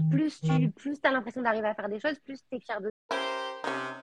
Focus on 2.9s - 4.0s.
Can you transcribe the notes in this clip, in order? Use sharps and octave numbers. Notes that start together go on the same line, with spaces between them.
C#4 E4 G4 A#4 C5
C3 C#4 D#4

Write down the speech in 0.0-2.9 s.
Plus tu plus as l'impression d'arriver à faire des choses, plus tu es fier de